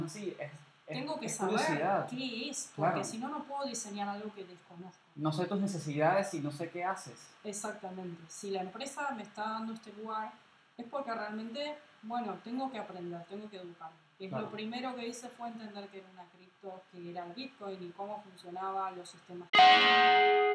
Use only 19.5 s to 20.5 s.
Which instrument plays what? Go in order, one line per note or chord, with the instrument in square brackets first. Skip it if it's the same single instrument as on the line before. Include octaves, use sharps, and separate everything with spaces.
[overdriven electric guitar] G#4 F#5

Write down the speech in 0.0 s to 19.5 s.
así. Es, es- Tengo que saber curiosidad. qué es, porque Claro. si no, no puedo diseñar algo que desconozco. No sé tus necesidades y no sé qué haces. Exactamente. Si la empresa me está dando este lugar, es porque realmente, bueno, tengo que aprender, tengo que educarme. Y Claro. lo primero que hice fue entender que era una cripto, que era el Bitcoin y cómo funcionaban los sistemas